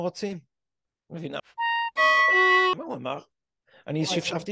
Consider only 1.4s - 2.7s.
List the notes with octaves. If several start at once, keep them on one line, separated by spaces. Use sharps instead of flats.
A#5
D#5 C#6 B6
F#4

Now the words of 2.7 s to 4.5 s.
מה הוא אמר? אני שפשפתי